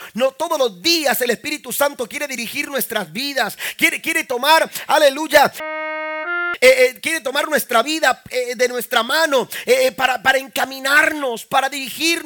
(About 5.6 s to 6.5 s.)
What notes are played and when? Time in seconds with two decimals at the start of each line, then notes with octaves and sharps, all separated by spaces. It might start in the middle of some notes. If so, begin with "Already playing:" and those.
Already playing: D#4
6.25 F4